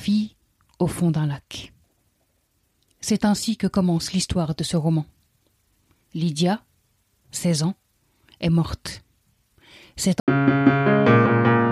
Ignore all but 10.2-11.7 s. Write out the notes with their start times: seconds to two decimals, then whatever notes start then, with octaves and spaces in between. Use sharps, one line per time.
10.28 C#3
10.48 C#3
10.67 C#3
10.86 G#3
11.06 A#2
11.26 A#2
11.45 A#2